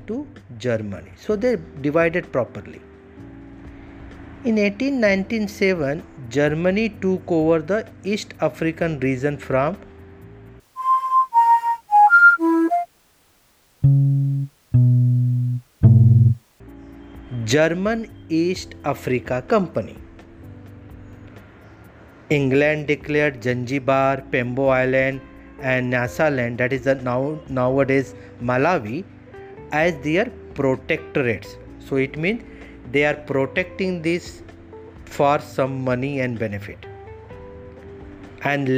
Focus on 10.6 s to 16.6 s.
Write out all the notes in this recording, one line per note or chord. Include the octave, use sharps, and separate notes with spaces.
C6
A#5
G#5
F6
E4
F5
C#3
B2
G#2 B2 A3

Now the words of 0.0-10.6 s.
to Germany. So they divided properly. In 1897, Germany took over the East African region from